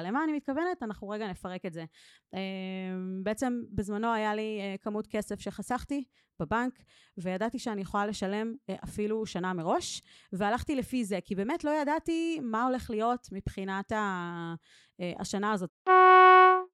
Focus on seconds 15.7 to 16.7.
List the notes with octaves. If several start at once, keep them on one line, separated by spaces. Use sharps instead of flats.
F#4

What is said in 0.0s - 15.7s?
למה אני מתכוונת? אנחנו רגע נפרק את זה. בעצם בזמנו היה לי כמות כסף שחסכתי בבנק, וידעתי שאני יכולה לשלם אפילו שנה מראש. והלכתי לפי זה, כי באמת לא ידעתי מה הולך להיות מבחינת ה... אה, השנה הזאת.